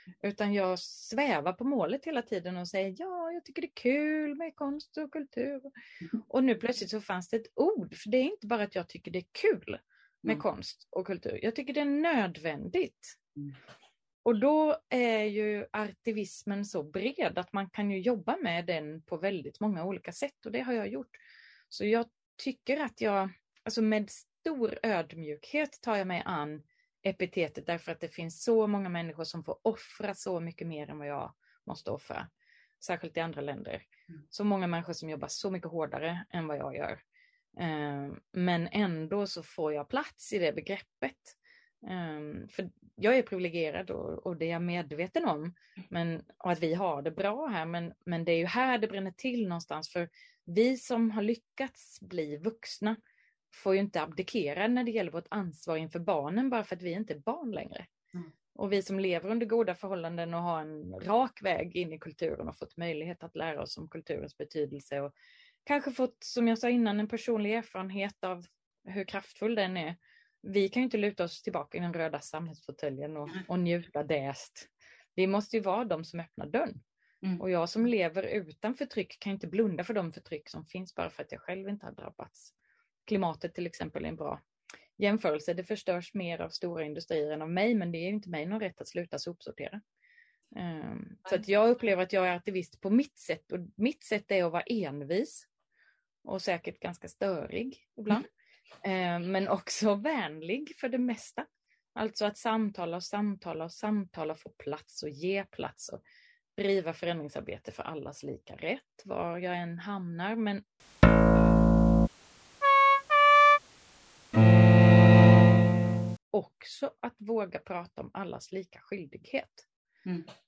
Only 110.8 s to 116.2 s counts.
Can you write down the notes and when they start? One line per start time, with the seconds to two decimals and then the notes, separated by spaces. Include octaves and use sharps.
111.03 A1
112.63 C#5
113.11 D5
114.34 A2 F3